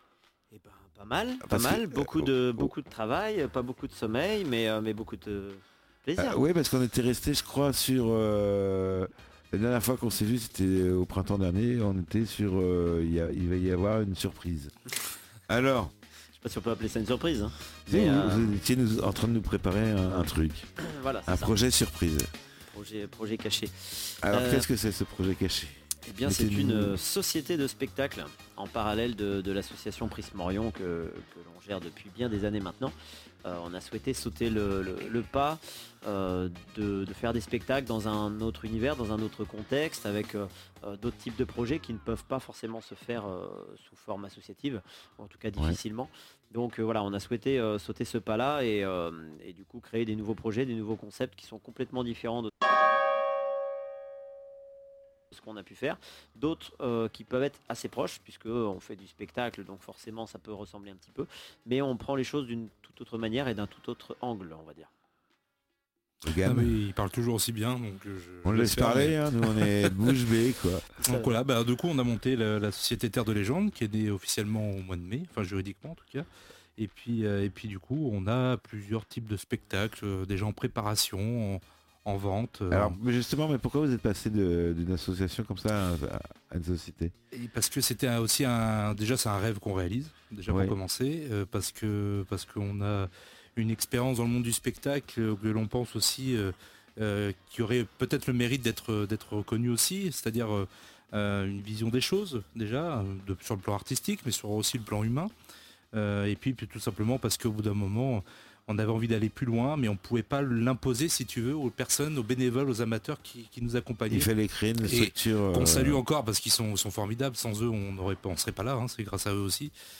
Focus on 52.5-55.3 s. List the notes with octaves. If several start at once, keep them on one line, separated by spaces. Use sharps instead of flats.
C#5 D#5 G5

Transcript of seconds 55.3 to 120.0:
ce qu'on a pu faire. D'autres qui peuvent être assez proches puisque on fait du spectacle donc forcément ça peut ressembler un petit peu. Mais on prend les choses d'une toute autre manière et d'un tout autre angle on va dire Mais il parle toujours aussi bien, donc euh, je. On le laisse parler, mais- hein, nous on est bouche bée, quoi. Donc voilà, bah, du coup, on a monté la, la société Terre de Légende, qui est née officiellement au mois de mai, enfin juridiquement en tout cas. Et puis, euh, et puis du coup, on a plusieurs types de spectacles, euh, déjà en préparation, en, en vente. euh, Alors, mais justement, mais pourquoi vous êtes passé d'une association comme ça à, une société? Et parce que c'était aussi un déjà c'est un rêve qu'on réalise déjà Ouais. pour commencer parce que parce qu'on a une expérience dans le monde du spectacle euh, que l'on pense aussi euh, euh, qui aurait peut-être le mérite d'être d'être reconnu aussi c'est-à-dire euh, une vision des choses déjà de- sur le plan artistique mais sur aussi le plan humain Euh, et puis, puis tout simplement parce qu'au bout d'un moment on avait envie d'aller plus loin mais on pouvait pas l'imposer si tu veux aux personnes aux bénévoles aux amateurs qui, qui nous accompagnaient Il fallait créer une structure. qu'on salue encore parce qu'ils sont, sont formidables. Sans eux, on on serait pas là. hein, c'est grâce à eux aussi.